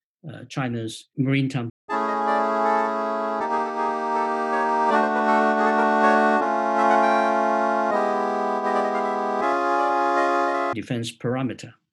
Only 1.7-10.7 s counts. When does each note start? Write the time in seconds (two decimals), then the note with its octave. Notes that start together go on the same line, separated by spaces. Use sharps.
1.89 A3 C#4 E4 G#4 A5
2.08 D#5
2.27 D5
2.64 A4
3.40 A#3 D#4 G4 A4
3.52 G#4
3.65 A4
3.77 G#4
4.14 A4
4.52 C#5
4.90 A3 D4 F#4 D5
5.02 C5
5.15 B4
5.27 A4
5.59 G#4
5.65 A4
5.78 A#4
6.03 C#5
6.40 A3 C#4 F4
6.78 E5
6.90 F#5
7.02 G5
7.91 G#3 B3 E4 G4 D#5
8.66 D#5
8.75 D5
8.84 D#5
8.94 F5
9.03 E5
9.41 C#4 F4 G#4 E5
9.78 D5
10.16 D#5
10.47 D#5
10.54 E5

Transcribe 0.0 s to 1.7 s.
uh, China's maritime